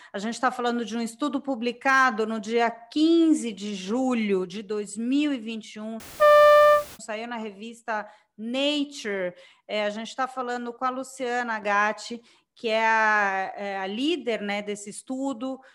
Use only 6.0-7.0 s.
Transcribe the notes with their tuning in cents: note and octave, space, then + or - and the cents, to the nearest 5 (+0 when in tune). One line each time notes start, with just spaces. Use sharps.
D5 +20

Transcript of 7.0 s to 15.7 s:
saiu na revista Nature, é, a gente está falando com a Luciana Gatti, que é a, é a líder né, desse estudo,